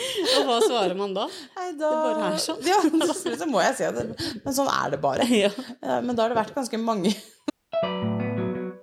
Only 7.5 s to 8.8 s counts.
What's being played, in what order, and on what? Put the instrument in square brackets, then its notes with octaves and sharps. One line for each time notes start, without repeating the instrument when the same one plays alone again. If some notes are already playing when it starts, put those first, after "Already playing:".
[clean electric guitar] E5
F#3 B4 D5
A2
B3
F#3
F#3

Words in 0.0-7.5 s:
Og hva svarer man da? Nei, da, Det bare er sånn. Ja, så må jeg si at det, men sånn er det bare. Ja. Ja, men da har det vært ganske mange,